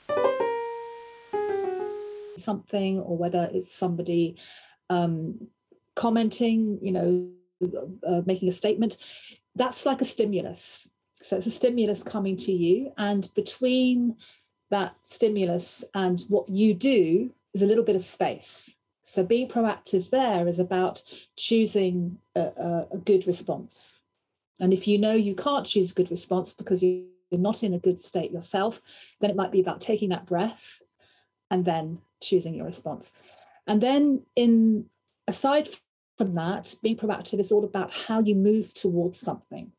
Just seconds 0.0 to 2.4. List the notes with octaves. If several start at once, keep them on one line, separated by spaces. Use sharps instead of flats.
D5
B4
C5
A#4
G#4
G4
F#4
G#4